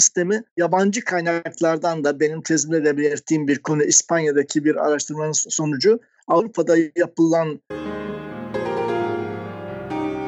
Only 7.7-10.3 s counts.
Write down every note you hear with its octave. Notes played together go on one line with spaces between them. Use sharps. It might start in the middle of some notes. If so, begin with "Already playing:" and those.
Already playing: D#2 D#3 G3 G#4 C5
G#3
G#3
A#2
F3 G#4 C5
G4 A#4
A#2 G4 A#4
F4 G#4
G#2
F3
G3
C2
C#4 D#4 G4